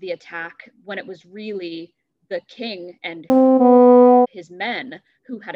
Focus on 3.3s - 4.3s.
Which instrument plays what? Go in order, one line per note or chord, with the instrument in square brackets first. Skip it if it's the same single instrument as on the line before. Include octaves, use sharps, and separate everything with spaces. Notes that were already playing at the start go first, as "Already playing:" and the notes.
Already playing: [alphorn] C4
B3